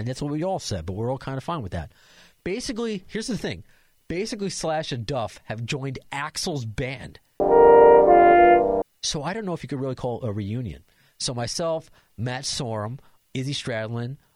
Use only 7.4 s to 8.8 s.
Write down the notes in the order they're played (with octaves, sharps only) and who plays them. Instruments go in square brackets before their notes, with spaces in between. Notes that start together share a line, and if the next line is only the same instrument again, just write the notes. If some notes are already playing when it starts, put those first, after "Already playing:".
Already playing: [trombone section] F2 D3 G3
A#4
F4
G2 E3 A#3